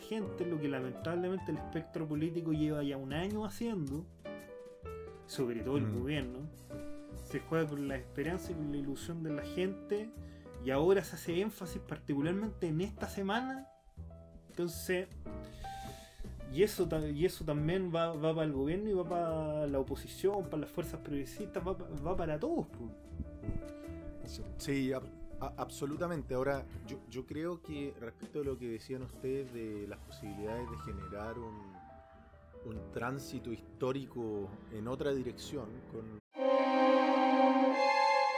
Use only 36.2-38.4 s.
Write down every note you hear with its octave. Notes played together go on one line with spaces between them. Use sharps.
C4 C#4 D#4 C#5 G5
C5 C#5 G#5 A5 C7